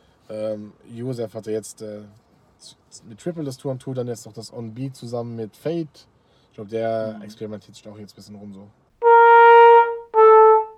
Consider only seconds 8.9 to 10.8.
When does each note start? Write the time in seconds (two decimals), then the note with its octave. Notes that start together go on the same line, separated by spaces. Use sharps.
9.05 A#4
10.16 A4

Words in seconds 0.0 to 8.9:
ähm, Josef hatte jetzt äh, mit Triple das Tour und Tour, dann jetzt noch das On Beat zusammen mit Fate. Ich glaube, der experimentiert sich auch jetzt ein bisschen rum so.